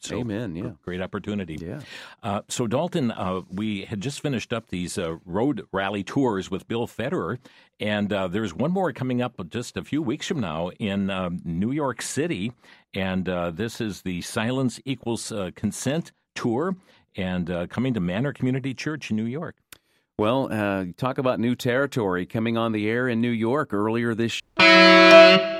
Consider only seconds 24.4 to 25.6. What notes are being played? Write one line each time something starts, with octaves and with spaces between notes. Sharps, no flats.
F#3 E4
E5